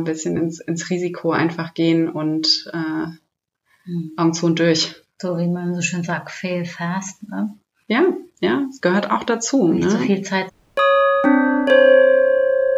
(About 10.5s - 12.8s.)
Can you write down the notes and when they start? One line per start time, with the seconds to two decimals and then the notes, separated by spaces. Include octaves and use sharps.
10.77 C#5 D#6
11.24 C4 D4
11.67 C5 C#5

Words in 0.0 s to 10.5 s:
bisschen ins, ins Risiko einfach gehen und äh, mhm. Augen zu und durch. So wie man so schön sagt, fail fast, ne? Ja, ja, es gehört auch dazu. Nicht ne? so viel Zeit